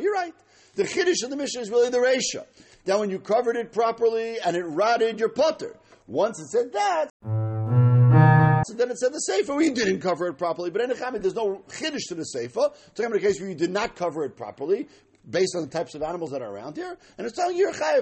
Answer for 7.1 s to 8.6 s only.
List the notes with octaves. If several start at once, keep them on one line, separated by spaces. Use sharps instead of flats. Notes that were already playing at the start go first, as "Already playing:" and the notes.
A2
B2
D#3